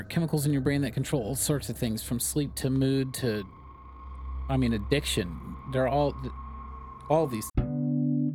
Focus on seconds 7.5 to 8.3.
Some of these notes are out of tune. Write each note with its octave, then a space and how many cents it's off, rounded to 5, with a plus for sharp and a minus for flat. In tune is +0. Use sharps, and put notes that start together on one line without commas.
D3 +0 B3 +0